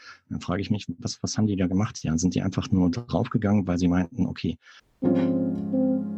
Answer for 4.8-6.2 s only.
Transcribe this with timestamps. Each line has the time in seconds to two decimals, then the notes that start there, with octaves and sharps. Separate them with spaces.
5.03 G#2 F3 G#3 C4 C#4 F4
5.73 C4